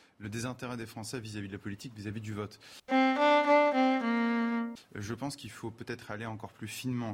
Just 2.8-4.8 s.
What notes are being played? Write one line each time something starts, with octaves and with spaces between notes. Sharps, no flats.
C4
D4
D4
C4
A#3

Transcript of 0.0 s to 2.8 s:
le désintérêt des Français vis-à-vis de la politique, vis-à-vis du vote.